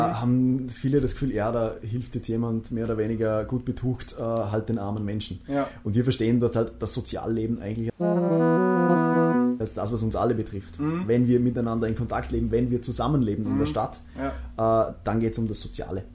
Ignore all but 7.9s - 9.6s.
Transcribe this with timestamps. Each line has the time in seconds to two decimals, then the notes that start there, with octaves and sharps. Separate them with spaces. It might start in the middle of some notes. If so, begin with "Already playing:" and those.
8.00 F3 G#3
8.14 F#3
8.19 G3
8.29 E3
8.38 B3
8.58 F#3
8.76 F3
8.88 F3
8.95 E3
9.15 E3
9.34 B2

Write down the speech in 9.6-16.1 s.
als das, was uns alle betrifft. Mhm. Wenn wir miteinander miteinander in Kontakt leben, wenn wir zusammenleben mhm. in der mhm. Stadt, ja. äh, dann geht es um das Soziale.